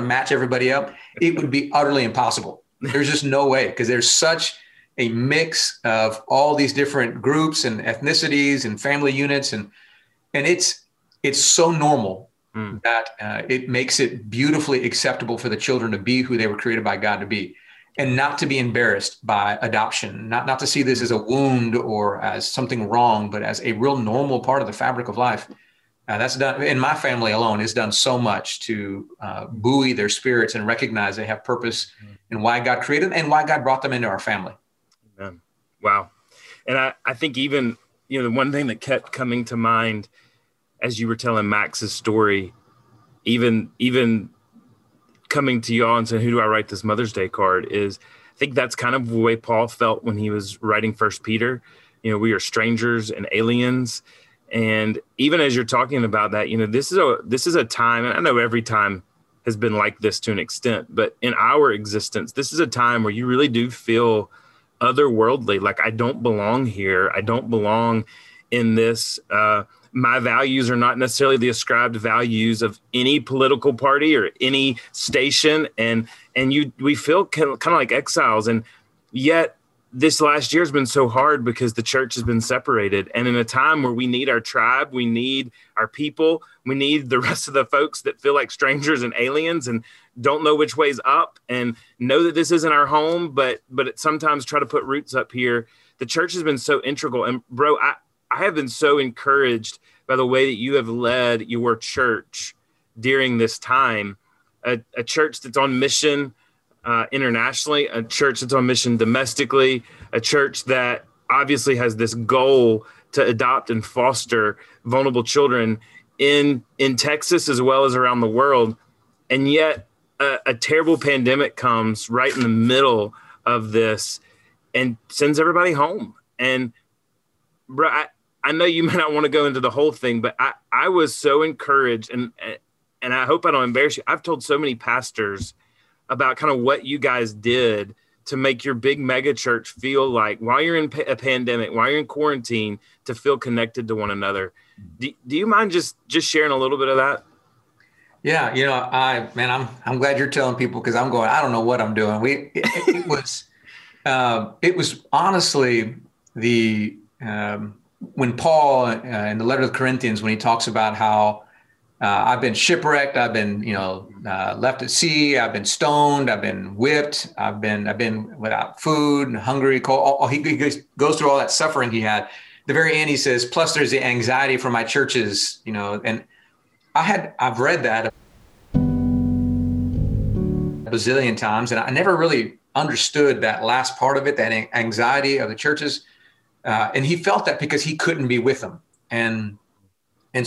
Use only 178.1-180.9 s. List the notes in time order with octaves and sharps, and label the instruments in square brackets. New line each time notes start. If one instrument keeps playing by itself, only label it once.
[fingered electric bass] F#1 D#3 G3 B3
D1 G#1
D2 F#3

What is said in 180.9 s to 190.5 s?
bazillion times and I never really understood that last part of it, that anxiety of the churches. Uh, and he felt that because he couldn't be with them. And, and